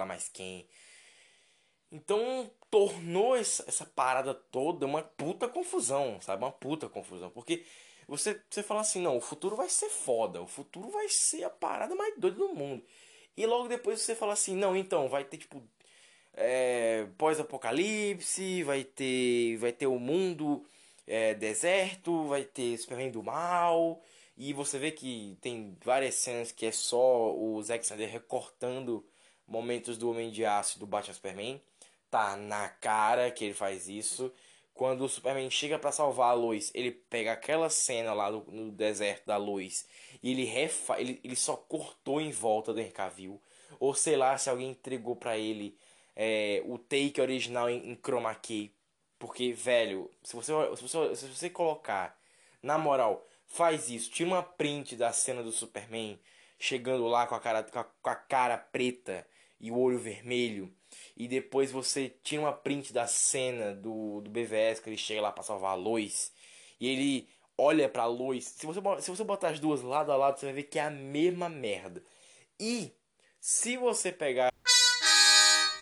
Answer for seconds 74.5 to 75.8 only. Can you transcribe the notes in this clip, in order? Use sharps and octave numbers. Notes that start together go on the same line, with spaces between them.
B4
D#4 G4 D#5 G#5